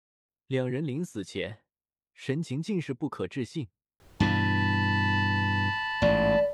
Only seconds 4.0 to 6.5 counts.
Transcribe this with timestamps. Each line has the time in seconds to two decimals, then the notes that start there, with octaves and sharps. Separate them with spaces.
4.20 G2 B2 E3 A5 B5
6.02 A1 G#2 D5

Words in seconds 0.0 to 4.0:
两人临死前，神情尽是不可置信，